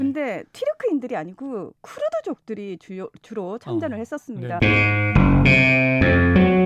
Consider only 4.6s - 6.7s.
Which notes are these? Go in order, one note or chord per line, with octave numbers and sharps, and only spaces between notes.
G#2
F#1
C3
F2
F#3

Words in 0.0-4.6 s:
근데 튀르크인들이 아니고 쿠르드족들이 주요, 주로 참전을 어, 했었습니다.